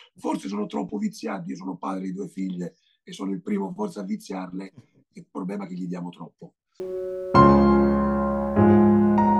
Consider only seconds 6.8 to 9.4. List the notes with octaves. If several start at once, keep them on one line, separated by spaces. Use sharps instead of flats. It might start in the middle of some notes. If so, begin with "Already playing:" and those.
Already playing: F#3
C#2 C#3 F3 G#3 C6
G#2 F3 G#3
A#5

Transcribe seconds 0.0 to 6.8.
forse sono troppo viziati. Io sono padre di due figlie e sono il primo forse a viziarle. Il problema è che gli diamo troppo.